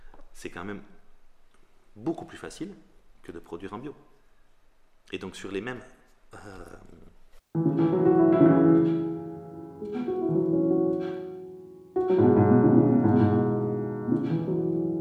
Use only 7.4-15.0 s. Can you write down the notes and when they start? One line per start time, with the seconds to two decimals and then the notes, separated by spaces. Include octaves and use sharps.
7.55 E3
7.66 C#3
7.79 E3
7.92 F#3
8.05 F#4
8.19 E4
8.32 E4
8.40 C#3
8.46 E3
9.81 G#3
9.95 B3
10.08 F#4
10.21 E4
10.29 E3
10.35 F#3
10.53 C#4
10.70 F#4
11.96 F#4
12.09 F#3
12.18 G#2
12.23 B2
12.36 G#2
12.50 B2
12.63 C#3
12.71 B2
12.78 C#3
12.90 B2
13.04 G#2
13.12 B2
13.20 G#2
13.32 B2
14.07 B2
14.11 C#3
14.30 E3
14.47 F#3